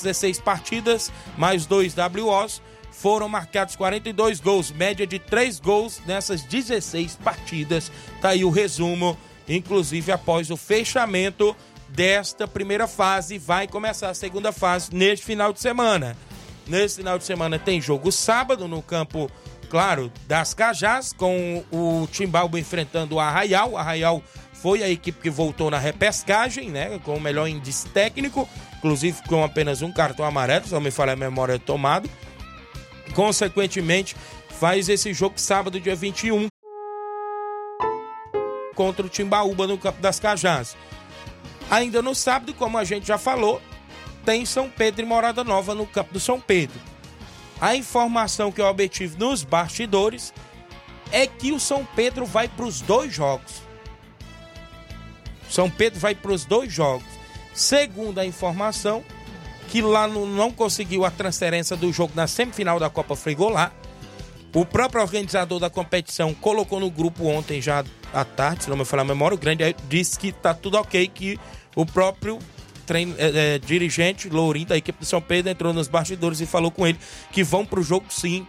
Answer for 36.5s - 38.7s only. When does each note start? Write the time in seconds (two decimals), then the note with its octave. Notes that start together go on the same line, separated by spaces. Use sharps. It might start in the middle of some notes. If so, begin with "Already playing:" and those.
36.66 G#4
37.80 A4 A5 B5
38.34 G#4 C5